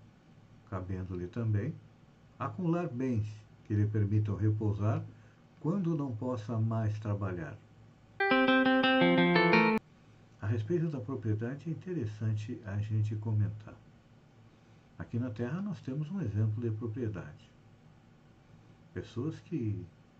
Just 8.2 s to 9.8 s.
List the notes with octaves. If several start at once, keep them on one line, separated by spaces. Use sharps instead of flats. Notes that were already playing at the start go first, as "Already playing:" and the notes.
Already playing: G4
C4
C4
C4
C4
F3
F3
E3 A4
A3 A#4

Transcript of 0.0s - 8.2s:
cabendo-lhe também acumular bens que lhe permitam repousar quando não possa mais trabalhar.